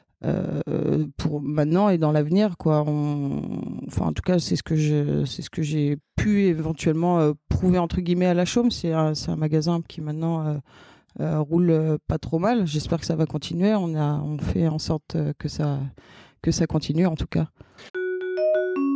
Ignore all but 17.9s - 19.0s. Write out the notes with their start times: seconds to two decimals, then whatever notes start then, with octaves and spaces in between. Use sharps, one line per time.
17.95 F#4
18.21 F#4
18.37 D#5
18.54 F#4
18.76 C#4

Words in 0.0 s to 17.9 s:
pour maintenant et dans l'avenir quoi. Enfin en tout cas c'est ce que c'est ce que j'ai pu éventuellement euh, prouver entre guillemets à la Chaume. C'est un un magasin qui maintenant euh, euh, roule euh, pas trop mal. J'espère que ça va continuer. On a on fait en sorte euh, que ça que ça continue en tout cas.